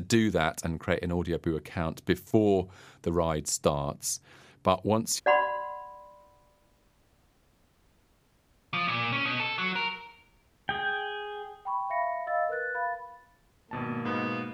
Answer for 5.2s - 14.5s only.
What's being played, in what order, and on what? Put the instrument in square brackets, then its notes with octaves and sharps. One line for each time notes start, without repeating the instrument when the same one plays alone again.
[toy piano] D5 F#5 B5 C6
[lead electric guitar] F3
A#2
C#4
B2
A4
F#3
A#4
[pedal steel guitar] G#4 G5
[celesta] G5 B5 C#6
E5 F5 B5 A#6 C#7
D#5 F5 E6 A6
A#4 B4 F#6 A6
F5 B5 A6
[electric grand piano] G#1 B2 A5 [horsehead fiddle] A#3
[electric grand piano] G#2 B2 [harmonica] B3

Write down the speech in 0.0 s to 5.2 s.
do that and create an Audioboo account before the ride starts. But once